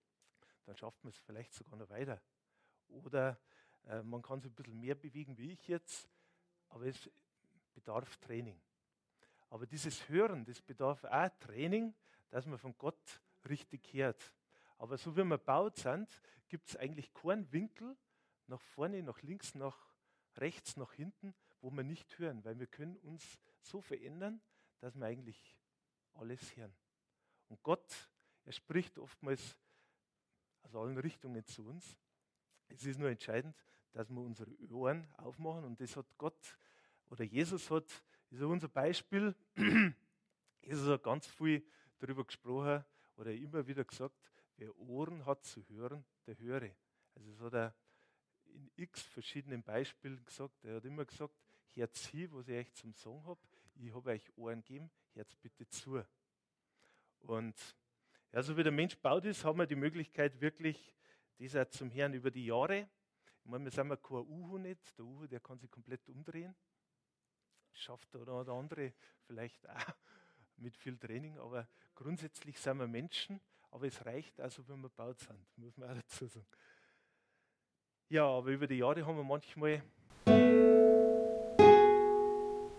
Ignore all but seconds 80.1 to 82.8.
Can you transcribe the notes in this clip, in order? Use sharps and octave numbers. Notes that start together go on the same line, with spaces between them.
A3 B3
F#4 G#4